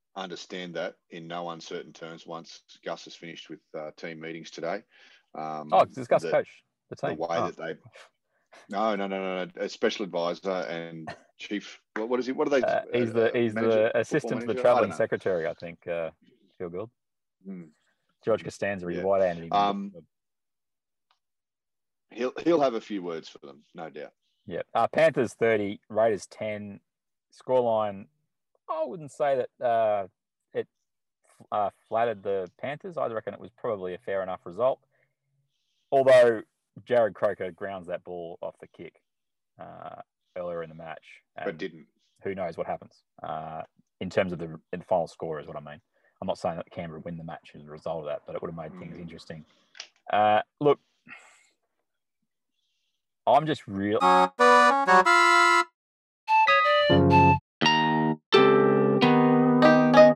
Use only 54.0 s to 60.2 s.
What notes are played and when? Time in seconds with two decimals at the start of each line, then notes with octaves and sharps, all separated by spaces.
54.01 F#3 C#4 D#6
54.40 B3 B4 D5
54.70 C#4
54.87 F#3 G3 F#4 C#5
55.06 F4 F5 B5 E6
56.28 A5
56.47 C#5 D#6 B6
56.64 D5
56.90 F#2 C#3 F3
57.11 A5
57.62 D#2 A#5
58.34 C#2 C4 G4 A4
59.02 D#3 B3
59.62 D#4 G4
59.94 C#4 D#5